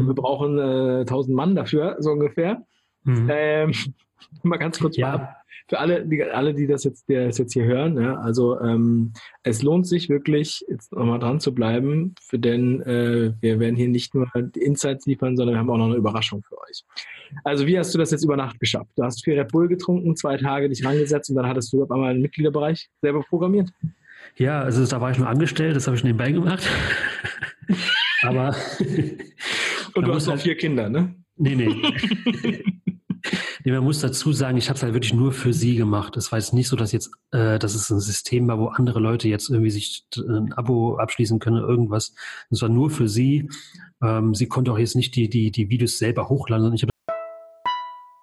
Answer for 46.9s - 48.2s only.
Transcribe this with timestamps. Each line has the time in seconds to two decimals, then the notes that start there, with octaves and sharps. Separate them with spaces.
47.09 E5
47.66 B5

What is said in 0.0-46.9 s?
Und wir brauchen äh, 1.000 Mann dafür, so ungefähr. Mhm. Ähm, mal ganz kurz ja. mal für alle, die, alle, die das jetzt, die das jetzt hier hören, ja, also ähm, es lohnt sich wirklich, jetzt nochmal dran zu bleiben, für denn äh, wir werden hier nicht nur die Insights liefern, sondern wir haben auch noch eine Überraschung für euch. Also wie hast du das jetzt über Nacht geschafft? Du hast viel Red Bull getrunken, zwei Tage dich rangesetzt und dann hattest du auf einmal einen Mitgliederbereich selber programmiert? Ja, also da war ich nur angestellt, das habe ich nebenbei gemacht. Aber und du hast noch halt, vier Kinder, ne? Nee, nee. Nee, man muss dazu sagen, ich habe es halt wirklich nur für sie gemacht. Es war jetzt nicht so, dass jetzt, äh, dass es ein System war, wo andere Leute jetzt irgendwie sich äh, ein Abo abschließen können irgendwas. Es war nur für sie. Ähm, sie konnte auch jetzt nicht die, die, die Videos selber hochladen, sondern ich habe